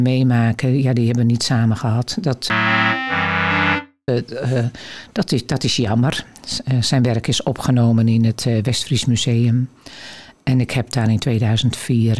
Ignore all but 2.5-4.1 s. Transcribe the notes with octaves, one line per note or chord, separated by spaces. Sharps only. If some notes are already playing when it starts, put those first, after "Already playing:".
Already playing: A2 F#3 A3
C4
F#2 E3 G3
D4